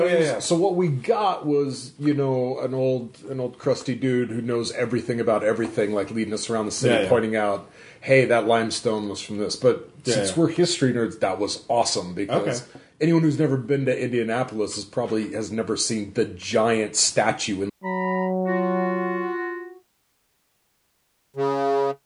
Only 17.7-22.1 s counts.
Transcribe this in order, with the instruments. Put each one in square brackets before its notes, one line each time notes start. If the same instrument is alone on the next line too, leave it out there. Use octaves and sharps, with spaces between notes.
[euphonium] F#3 [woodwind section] A#5 B5
[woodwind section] F4 F#4
[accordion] C#3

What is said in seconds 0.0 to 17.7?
Oh, yeah, yeah. So what we got was you know an old an old crusty dude who knows everything about everything, like leading us around the city, Yeah, yeah. pointing out, "Hey, that limestone was from this." But Yeah, since yeah. we're history nerds, that was awesome because. Okay. Anyone who's never been to Indianapolis is probably has never seen the giant statue in